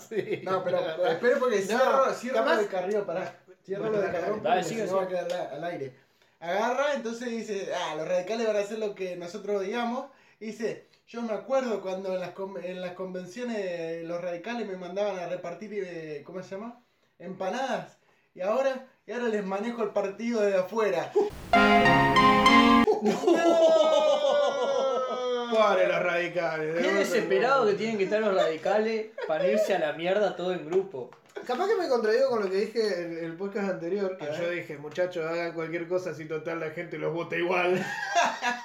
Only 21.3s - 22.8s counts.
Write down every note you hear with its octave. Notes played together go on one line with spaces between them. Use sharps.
G#3 C4 F5
C#3 F3 A#5
G#3 C4 C6
A#3 C#4 C6